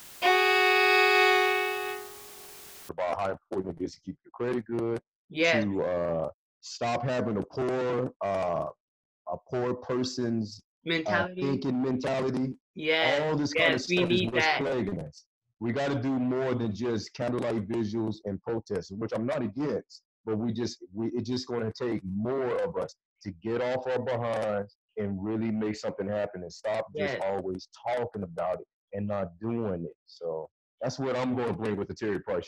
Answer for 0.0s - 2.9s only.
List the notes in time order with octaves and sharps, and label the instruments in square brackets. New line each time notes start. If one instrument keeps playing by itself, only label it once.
[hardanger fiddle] F#4 G#4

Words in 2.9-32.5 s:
about how important it is to keep your credit good. Yeah. To uh, stop having a poor uh, a poor person's uh, mentality, uh, thinking mentality. Yeah, all this yes, kind of stuff we need is what's that. plaguing us. We got to do more than just candlelight visuals and protests, which I'm not against, but we just we it's just going to take more of us to get off our behinds and really make something happen and stop yes. just always talking about it and not doing it. So that's what I'm going to bring with the Terry Price